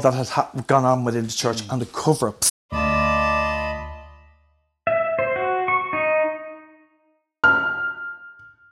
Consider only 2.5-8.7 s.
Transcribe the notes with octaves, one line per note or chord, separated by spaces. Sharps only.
D2 F4 D5 D#5 A5 B5
E5
C5
F#4
C#6
D#4
F6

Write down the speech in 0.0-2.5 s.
that had ha- gone on within the church and the cover-ups